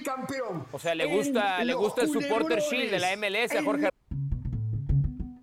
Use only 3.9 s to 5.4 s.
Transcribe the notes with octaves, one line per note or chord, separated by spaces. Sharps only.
C#3
B2
B2
A2
C#3
C#3
B3
B3